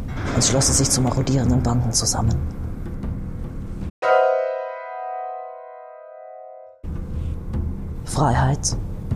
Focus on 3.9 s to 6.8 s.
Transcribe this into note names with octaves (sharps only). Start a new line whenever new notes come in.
B4 C5 D#5 E5 F#5 F6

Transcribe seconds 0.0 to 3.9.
und schlossen sich zu marodierenden Banden zusammen.